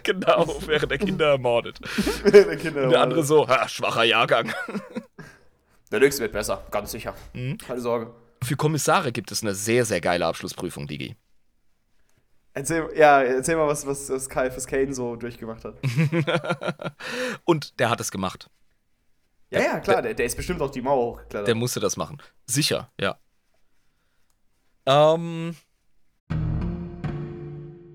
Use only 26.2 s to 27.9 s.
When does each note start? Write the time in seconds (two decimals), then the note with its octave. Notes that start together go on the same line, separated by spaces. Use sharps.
26.30 D1 D#3
26.61 F3
27.04 D3 F4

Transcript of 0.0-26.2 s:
genau, während der Kinder ermordet. der, Kinder Und der andere so, ha, schwacher Jahrgang. der nächste wird besser, ganz sicher. Mhm. Keine Sorge. Für Kommissare gibt es eine sehr, sehr geile Abschlussprüfung, Digi. Erzähl, ja, erzähl mal, was, was, was Kai Kane so durchgemacht hat. Und der hat es gemacht. Ja, ja, klar, der, der ist bestimmt auch die Mauer hochgeklettert. Der musste das machen. Sicher, ja. Ähm.